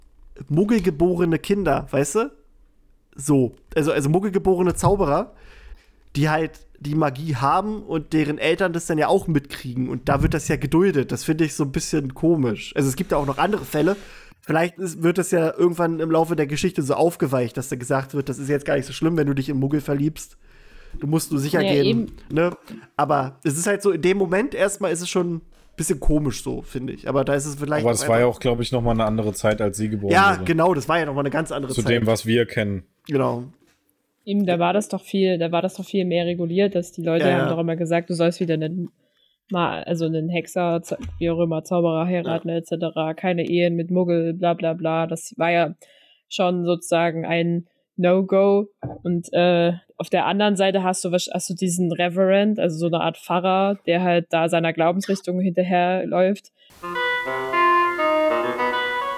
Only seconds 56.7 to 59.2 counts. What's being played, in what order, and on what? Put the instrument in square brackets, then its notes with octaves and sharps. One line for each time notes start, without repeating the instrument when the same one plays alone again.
[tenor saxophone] F3
B4
C3
F4
D#4
A#2
B2
B3
B4
C#5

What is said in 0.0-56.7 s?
muggelgeborene Kinder, weißt du? so. Also, also muggelgeborene Zauberer, die halt die Magie haben und deren Eltern das dann ja auch mitkriegen. Und da wird das ja geduldet. Das finde ich so ein bisschen komisch. Also es gibt ja auch noch andere Fälle. Vielleicht ist, wird das ja irgendwann im Laufe der Geschichte so aufgeweicht, dass da gesagt wird, das ist jetzt gar nicht so schlimm, wenn du dich in Muggel verliebst. Du musst nur sicher ja, gehen. Ne? Aber es ist halt so, in dem Moment erstmal ist es schon bisschen komisch so, finde ich. Aber da ist es vielleicht. Aber es war ja auch, glaube ich, noch mal eine andere Zeit, als sie geboren ja, wurde. Ja, genau, das war ja noch mal eine ganz andere Zu Zeit. Zu dem, was wir kennen. Genau. Ihm, da war das doch viel, da war das doch viel mehr reguliert, dass die Leute ja, haben ja. doch immer gesagt, du sollst wieder einen, mal, also einen Hexer, wie auch immer, Zauberer heiraten, ja. etc., keine Ehen mit Muggel, bla bla bla. Das war ja schon sozusagen ein No-Go. Und äh, auf der anderen Seite hast du, hast du diesen Reverend, also so eine Art Pfarrer, der halt da seiner Glaubensrichtung hinterherläuft